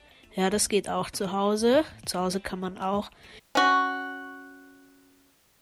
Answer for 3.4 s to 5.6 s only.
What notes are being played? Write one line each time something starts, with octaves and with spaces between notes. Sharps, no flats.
C#4 F#4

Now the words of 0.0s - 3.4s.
Ja, das geht auch zu Hause. Zu Hause kann man auch